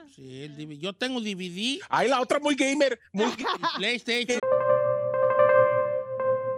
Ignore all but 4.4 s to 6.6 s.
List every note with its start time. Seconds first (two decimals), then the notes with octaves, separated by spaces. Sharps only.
4.43 C5
4.52 D5
4.60 C5
4.69 D5
5.14 C5
5.23 D5
5.30 C5
5.39 D5
5.49 C5
6.20 C5